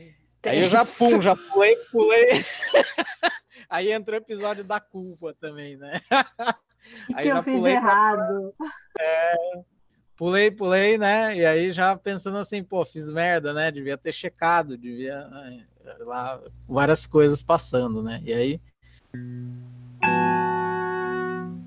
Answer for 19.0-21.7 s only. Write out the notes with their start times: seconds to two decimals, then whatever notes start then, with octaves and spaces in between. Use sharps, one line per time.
19.14 B2
20.03 G#2 F3 B3 F#4 G#5 A5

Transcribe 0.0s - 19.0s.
aí eu já pum, já pulei, pulei. aí entrou o episódio da culpa também, né? Aí que eu fiz errado. Pra... É, pulei, pulei, né? E aí já pensando assim, pô, fiz merda, né? Devia ter checado, devia né? lá várias coisas passando, né? E aí